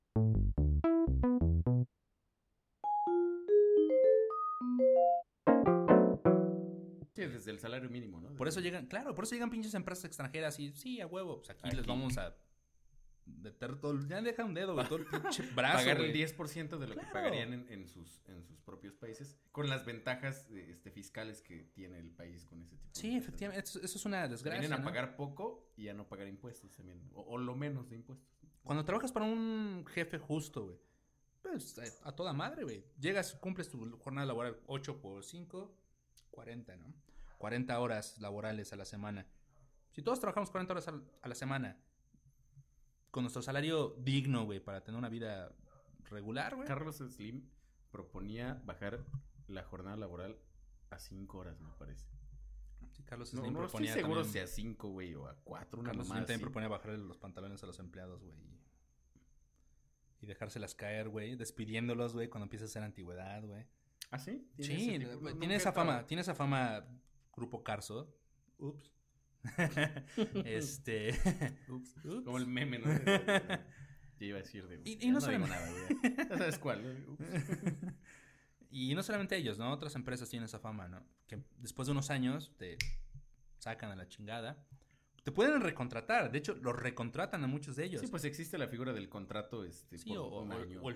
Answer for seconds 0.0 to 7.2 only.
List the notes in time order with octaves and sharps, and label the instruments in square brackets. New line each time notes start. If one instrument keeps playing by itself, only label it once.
[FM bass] A2
G1
D2
E4
C2
B3
E2
B2
[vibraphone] G#5
F4
G#4
D#4
C5
A4
D#6
B3
C5
F5
[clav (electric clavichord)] A#3 C#4 D#4 C5
F3 G4
F#3 A3 B3 D4 D#4 C5
E3 F#3